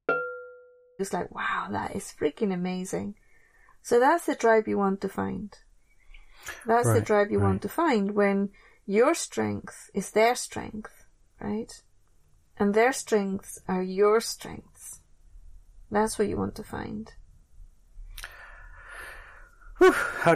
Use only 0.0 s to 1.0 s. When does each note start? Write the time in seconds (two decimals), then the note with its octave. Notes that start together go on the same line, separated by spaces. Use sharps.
0.09 B4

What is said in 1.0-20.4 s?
was like, wow, that is freaking amazing. So that's the drive you want to find. That's the Right, drive you right. want to find when your strength is their strength, right? And their strengths are your strengths. That's what you want to find. How